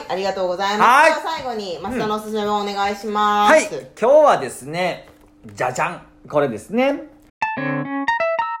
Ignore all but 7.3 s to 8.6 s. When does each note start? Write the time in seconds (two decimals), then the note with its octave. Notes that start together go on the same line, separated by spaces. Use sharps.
7.42 A5
7.57 D3 C4 C#5
7.85 C#4
8.08 A#5
8.20 E5
8.39 A#5 E6